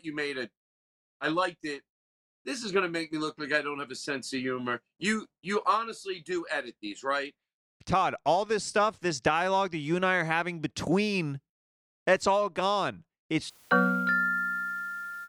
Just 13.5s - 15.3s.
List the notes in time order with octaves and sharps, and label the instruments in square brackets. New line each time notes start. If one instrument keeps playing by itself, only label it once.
[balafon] F#3 B3 B4 [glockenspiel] F6
[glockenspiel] F6 A6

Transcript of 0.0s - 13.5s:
you made a. I liked it. This is gonna make me look like I don't have a sense of humor. You. You honestly do edit these, right? Todd, all this stuff, this dialogue that you and I are having between, that's all gone. It's